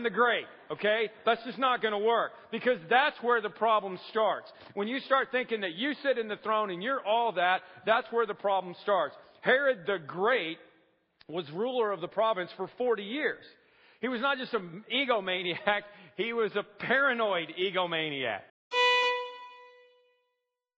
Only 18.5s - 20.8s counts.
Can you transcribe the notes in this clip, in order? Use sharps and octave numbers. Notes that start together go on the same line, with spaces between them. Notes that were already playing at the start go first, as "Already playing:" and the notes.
B4